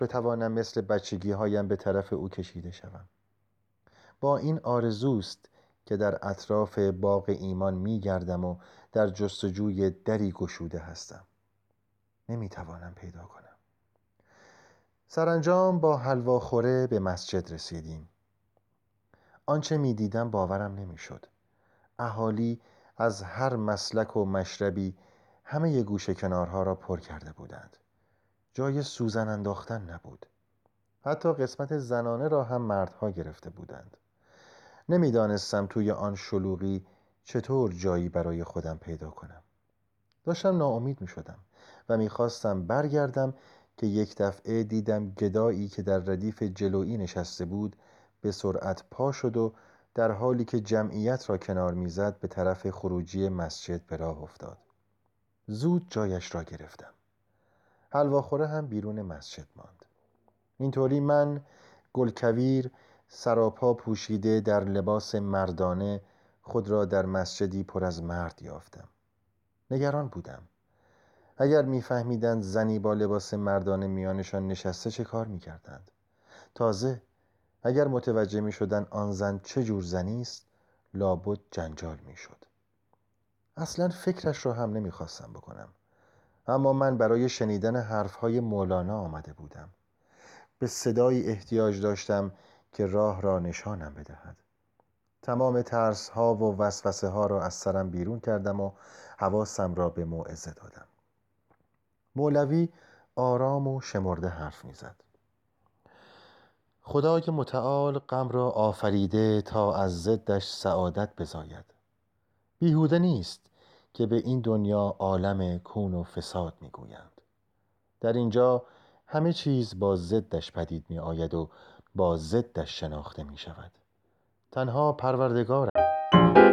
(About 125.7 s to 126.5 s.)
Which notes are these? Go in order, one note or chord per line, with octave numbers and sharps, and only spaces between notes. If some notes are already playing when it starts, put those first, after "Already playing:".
D#5 G5
E1 A#1 C6 F#7
G#3 C4 F4 G4 B4 G#5